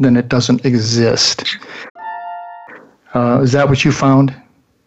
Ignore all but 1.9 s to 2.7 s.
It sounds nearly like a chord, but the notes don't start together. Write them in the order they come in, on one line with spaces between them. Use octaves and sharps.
F5 A5 A#5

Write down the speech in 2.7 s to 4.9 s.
Uh, is that what you found?